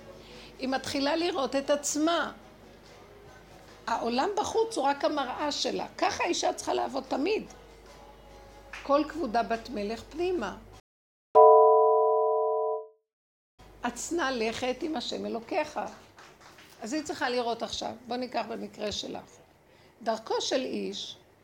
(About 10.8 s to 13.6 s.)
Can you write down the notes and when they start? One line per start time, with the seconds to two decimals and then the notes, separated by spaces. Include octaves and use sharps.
11.35 A4 D#5 F5 F#5 B5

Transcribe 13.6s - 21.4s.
עצנה לכת עם השם אלוקיך. אז היא צריכה לראות עכשיו, בוא ניקח במקרה שלך. דרכו של איש,